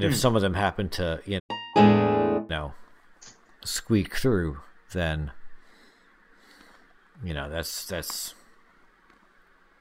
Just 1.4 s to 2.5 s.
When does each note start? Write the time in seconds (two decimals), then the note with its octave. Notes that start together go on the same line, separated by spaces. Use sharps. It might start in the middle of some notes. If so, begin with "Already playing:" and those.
1.50 A#5
1.76 E2 A2 G#3 A3 D4 G#4